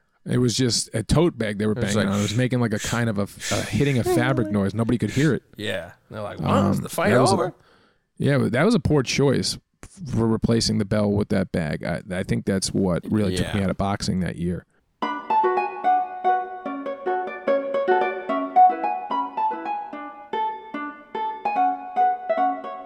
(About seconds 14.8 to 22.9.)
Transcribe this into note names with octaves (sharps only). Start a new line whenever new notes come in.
D4 B5
A5
F#4 B4
G#5
D4 F#5
F#4 B4 F#5
C#4 D5
C#5
F#4 A4 C#5
D5
C#4 C#5
C#5
F#4 A4
D5
C#4 E5
F#5
E4 B4
G#5
C#4 B5
A5
E4 B4
G#5
D4
A4
D4
A4
G#5
C#4 F#5
G#4 B4 F#5
E5
C#4 F#5
C#5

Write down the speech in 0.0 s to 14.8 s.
It was just a tote bag they were banging like- on. It was making like a kind of a, a hitting a fabric noise. Nobody could hear it. Yeah. They're like, "Wow, is Um, the fight that was a- over?" Yeah, but that was a poor choice for replacing the bell with that bag. I, I think that's what really took me out of boxing that year.